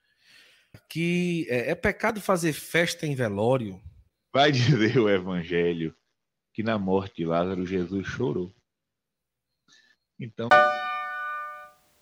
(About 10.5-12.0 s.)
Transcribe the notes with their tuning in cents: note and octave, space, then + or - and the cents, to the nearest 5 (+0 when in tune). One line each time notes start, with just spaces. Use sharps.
D5 +30 F#5 +0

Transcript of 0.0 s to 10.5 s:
Que é, é pecado fazer festa em velório? Vai dizer o evangelho que na morte de Lázaro Jesus chorou. Então